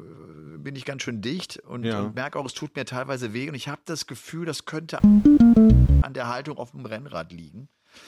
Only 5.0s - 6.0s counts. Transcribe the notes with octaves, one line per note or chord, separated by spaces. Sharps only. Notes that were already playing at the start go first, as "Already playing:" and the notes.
G#3
D4
A#3
A3
B1
C#2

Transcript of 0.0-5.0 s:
bin ich ganz schön dicht und, ja. und merke auch, es tut mir teilweise weh und ich habe das Gefühl, das könnte